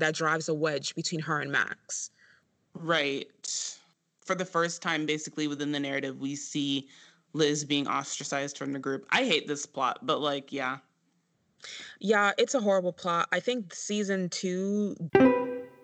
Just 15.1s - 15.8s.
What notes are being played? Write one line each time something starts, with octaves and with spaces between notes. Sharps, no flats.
G4
C4
B4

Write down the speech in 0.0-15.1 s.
that drives a wedge between her and Max. Right for the first time, basically within the narrative, we see Liz being ostracized from the group. I hate this plot, but like, yeah. Yeah, it's a horrible plot. I think season two